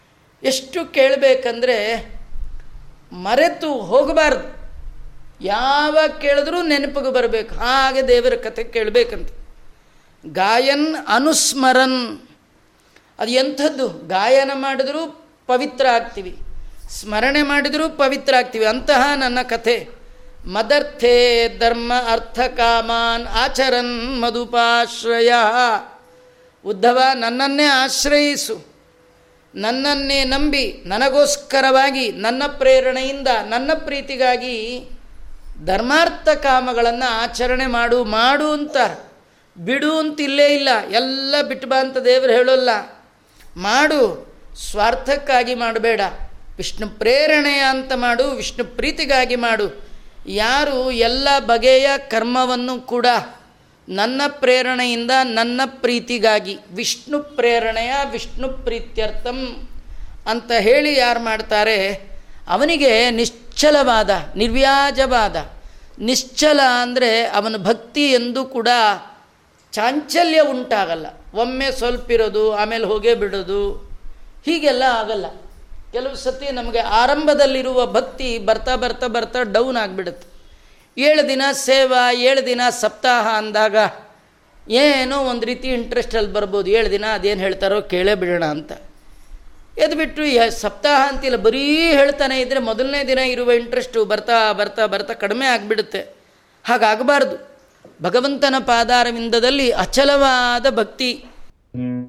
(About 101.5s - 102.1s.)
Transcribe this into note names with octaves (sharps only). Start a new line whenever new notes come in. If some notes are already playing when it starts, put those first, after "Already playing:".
B2